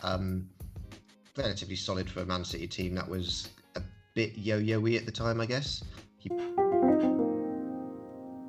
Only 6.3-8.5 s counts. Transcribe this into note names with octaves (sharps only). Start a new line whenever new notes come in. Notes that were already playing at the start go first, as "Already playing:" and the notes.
Already playing: F4
G4
F4
C4
D#4
C4
A#3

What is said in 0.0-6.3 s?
Um, relatively solid for a Man City team that was a bit yo-yo-y at the time, I guess. He